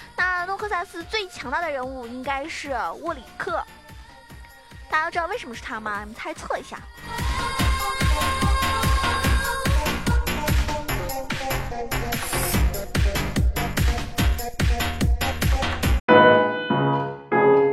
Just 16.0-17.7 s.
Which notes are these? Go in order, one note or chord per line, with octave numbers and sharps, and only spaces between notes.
A#1 G#2 D#3 B4
C#2 C#3
F1 F2 C#3 G#4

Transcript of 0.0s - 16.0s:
那诺克萨斯最强大的人物应该是沃里克，大家知道为什么是他吗？你们猜测一下。